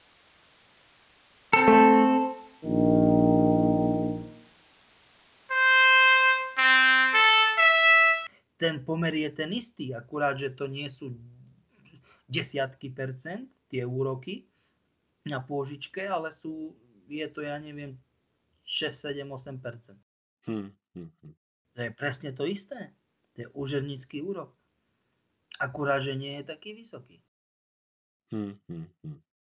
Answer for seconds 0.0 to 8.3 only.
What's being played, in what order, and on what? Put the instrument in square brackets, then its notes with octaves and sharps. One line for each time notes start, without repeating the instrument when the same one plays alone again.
[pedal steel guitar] C4 A4
[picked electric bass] A3
[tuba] A#1 [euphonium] D#3
[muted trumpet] C5
C4
A4
E5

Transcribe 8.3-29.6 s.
ten pomer je ten istý, akurát, že to nie sú desiatky percent, tie úroky na pôžičke, ale sú, je to, ja neviem, 6, 7, 8 percent. Hmm, hmm, hmm. To je presne to isté. To je úžernický úrok. Akurát, že nie je taký vysoký. Hmm, hmm, hmm.